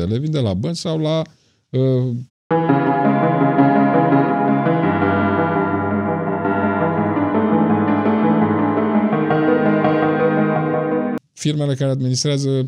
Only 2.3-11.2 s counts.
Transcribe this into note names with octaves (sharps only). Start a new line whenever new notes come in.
E3
C#3
C#3
G#3
E3
C#3
C#3
G#3
E3
C#3
C#3
G#3
E3
G2
G2
G#3
E3
G2
G2
G#3
E3
G2
G2
G#3
E3
G#2
D4
A3
E3
G#2
D4
A3
E3
G#2
D4
A3
G#3
D#3
D#3
B3
G#3
D#3
D#3
B3
G#3
D#3
D#3
B3